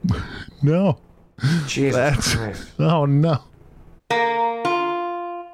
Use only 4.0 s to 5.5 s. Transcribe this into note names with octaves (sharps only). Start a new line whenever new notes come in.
A#3
F4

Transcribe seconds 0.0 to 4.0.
No. Jesus That's, Christ. Oh no.